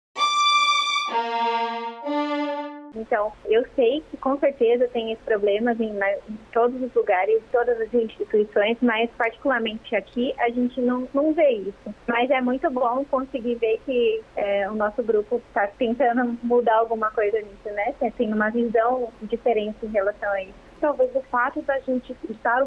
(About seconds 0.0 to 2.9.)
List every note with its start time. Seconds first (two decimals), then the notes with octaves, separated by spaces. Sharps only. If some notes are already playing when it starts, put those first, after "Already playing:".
0.18 D6
1.10 A#3
2.05 D4